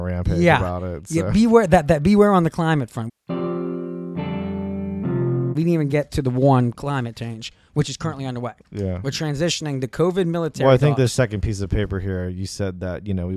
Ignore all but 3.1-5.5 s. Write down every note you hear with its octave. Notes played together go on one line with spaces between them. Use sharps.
F3 C4 G4 D5
F2 D3 G3 D4 A4
D2 C3 F3